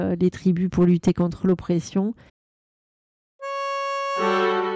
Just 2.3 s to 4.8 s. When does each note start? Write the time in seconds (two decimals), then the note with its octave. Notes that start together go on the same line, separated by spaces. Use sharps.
3.42 C#5
4.18 G3 F#4 A4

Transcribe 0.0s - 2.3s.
euh, les tribus pour lutter contre l'oppression,